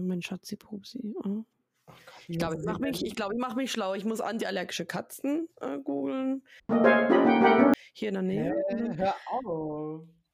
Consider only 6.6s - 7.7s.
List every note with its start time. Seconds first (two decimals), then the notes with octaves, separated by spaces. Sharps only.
6.69 A3 A#3 D#5
6.84 G#4 C5 C#5 D#5 F5 G#5
7.09 C#4 F4 G4 A4 D#5 B5
7.25 A#3 D#4 F#5 G5
7.41 A3 G4 A#4 F#5 G5 B5
7.58 B3 C#4 D4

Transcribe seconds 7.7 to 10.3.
Hier in der Nähe. Hä? Hör auf.